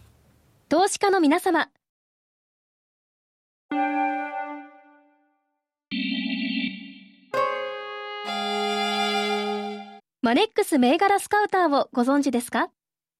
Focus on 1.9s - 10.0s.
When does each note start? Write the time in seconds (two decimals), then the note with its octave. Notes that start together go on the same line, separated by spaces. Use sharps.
3.71 D4 C#5 G5
5.92 G3 A3 A#3 C4 C#4
7.34 G#4 C5 C#5
8.26 G#3 F5 G5